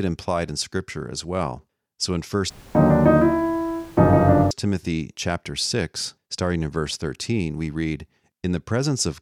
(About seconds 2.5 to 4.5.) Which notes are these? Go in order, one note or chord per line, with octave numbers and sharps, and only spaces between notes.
D#2 D3 F#3 A#3 D#4
D4
D#4
E4
G1 F#2 C#3 F3 D#4
D#4
D4